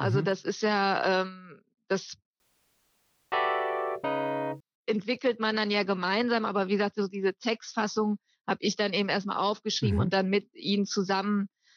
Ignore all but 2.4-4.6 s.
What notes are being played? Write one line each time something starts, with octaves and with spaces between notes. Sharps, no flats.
F#4 G4 A4 B4 D5 E5
C#3 D#4 B4